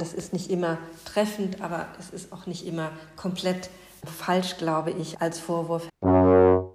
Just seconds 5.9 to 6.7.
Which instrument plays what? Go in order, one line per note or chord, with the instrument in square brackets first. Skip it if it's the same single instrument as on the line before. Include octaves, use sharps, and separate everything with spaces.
[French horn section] F#2